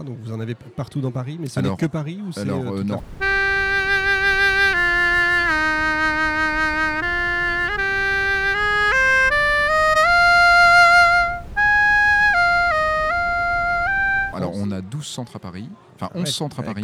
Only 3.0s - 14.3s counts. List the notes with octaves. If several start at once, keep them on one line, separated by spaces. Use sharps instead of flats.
G4
F4
D#4
F4
G#4
G4
G#4
C5
D5
D#5
D#5
F5
G#5
F5
D#5
F5
G5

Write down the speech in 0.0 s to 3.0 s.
Donc vous en avez partout dans Paris, mais ce n'est que Paris ou alors, non,